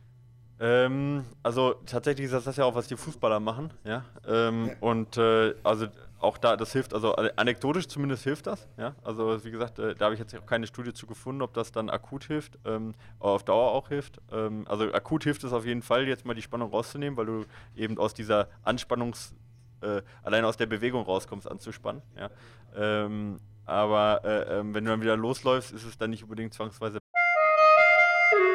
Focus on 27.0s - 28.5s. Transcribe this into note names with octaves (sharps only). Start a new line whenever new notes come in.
F5
D#5
D#5
F5
F5
G#4
F#4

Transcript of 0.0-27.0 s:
Ähm, also tatsächlich ist das ja auch, was die Fußballer machen, ja. Ähm, ja. Und äh, also auch da, das hilft, also anekdotisch zumindest hilft das. Ja? Also wie gesagt, äh, da habe ich jetzt auch keine Studie zu gefunden, ob das dann akut hilft, ähm, auf Dauer auch hilft. Ähm, also akut hilft es auf jeden Fall, jetzt mal die Spannung rauszunehmen, weil du eben aus dieser Anspannungs-, äh, alleine aus der Bewegung rauskommst, anzuspannen. Ja? Ähm, aber äh, ähm, wenn du dann wieder losläufst, ist es dann nicht unbedingt zwangsweise